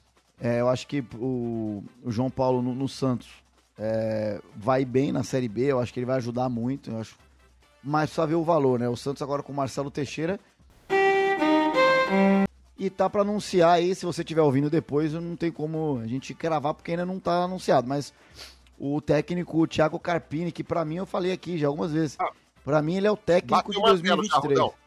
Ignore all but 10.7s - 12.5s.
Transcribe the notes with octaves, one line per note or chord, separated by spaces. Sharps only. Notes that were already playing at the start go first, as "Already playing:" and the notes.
G4
D#4
C5
G3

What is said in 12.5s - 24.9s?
E tá pra anunciar aí, se você estiver ouvindo depois, não tem como a gente cravar porque ainda não tá anunciado. Mas o técnico o Thiago Carpini, que pra mim eu falei aqui já algumas vezes. Ah. Pra mim ele é o técnico Bateu de o martelo já, 2023.